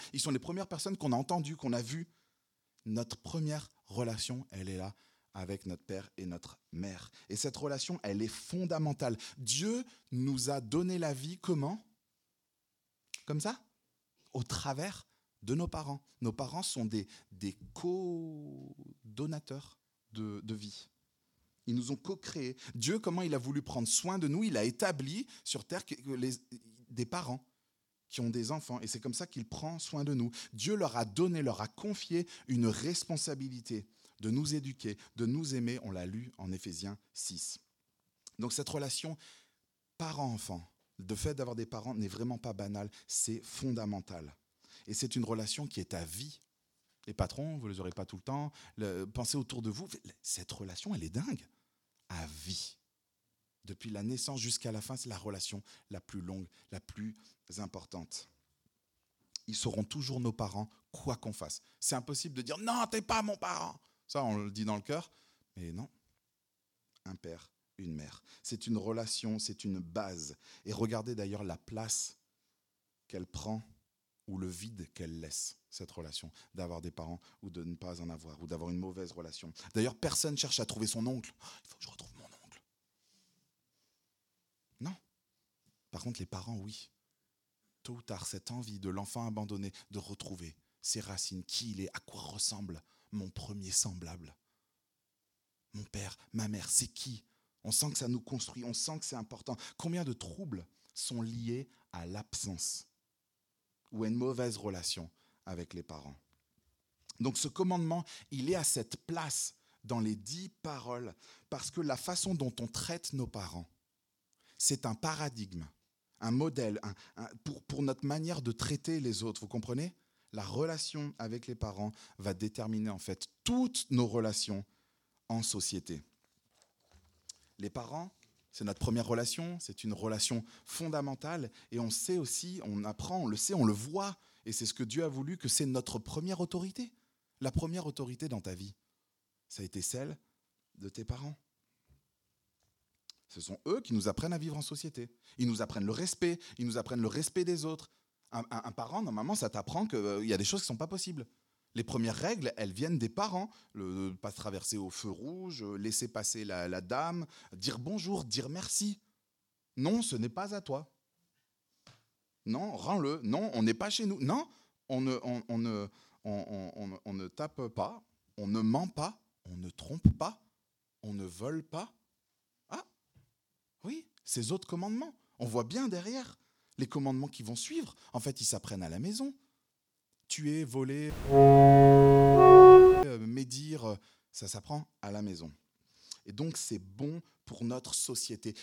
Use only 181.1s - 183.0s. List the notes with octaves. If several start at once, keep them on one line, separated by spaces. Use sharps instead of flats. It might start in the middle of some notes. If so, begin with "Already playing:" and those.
C#3
F#4